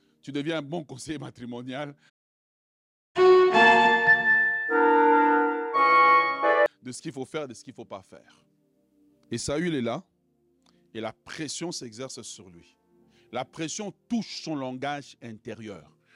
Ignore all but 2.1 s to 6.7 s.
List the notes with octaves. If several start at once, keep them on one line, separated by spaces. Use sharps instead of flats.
F#4
A#3 A5
A6
B3 D4 E4 A#4
C#2 E3 C#4 D#5 C#6
E4 G#4 A4 B4 C5 D5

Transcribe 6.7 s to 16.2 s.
de ce qu'il faut faire, de ce qu'il ne faut pas faire. Et Saül est là, et la pression s'exerce sur lui. La pression touche son langage intérieur.